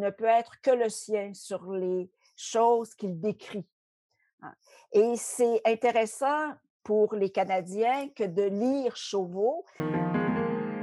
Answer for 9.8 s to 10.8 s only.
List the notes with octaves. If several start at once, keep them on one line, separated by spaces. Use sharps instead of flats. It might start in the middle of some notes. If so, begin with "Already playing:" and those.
Already playing: D#3 F3 D#4
F3
G#3
G#3
A#3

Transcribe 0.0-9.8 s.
ne peut être que le sien sur les choses qu'il décrit. Hein. Et c'est intéressant pour les Canadiens que de lire Chauveau,